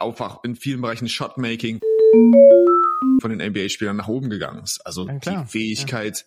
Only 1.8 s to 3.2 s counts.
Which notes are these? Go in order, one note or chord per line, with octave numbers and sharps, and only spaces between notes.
A4
A4
A#3
C#5
F4
E6
D#6
C4